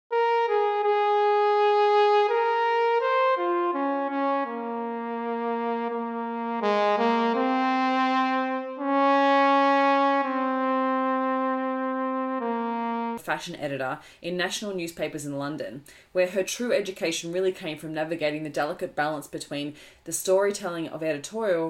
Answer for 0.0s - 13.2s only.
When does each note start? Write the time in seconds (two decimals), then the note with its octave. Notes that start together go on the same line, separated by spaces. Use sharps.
0.12 A#4
0.48 G#4
0.84 G#4
2.29 A#4
3.01 C5
3.37 F4
3.74 C#4
4.10 C#4
4.46 A#3
5.90 A#3
6.62 G#3
6.98 A#3
7.35 C4
8.80 C#4
10.24 C4
12.41 A#3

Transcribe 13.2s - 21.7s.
fashion editor in national newspapers in London, where her true education really came from navigating the delicate balance between the storytelling of editorial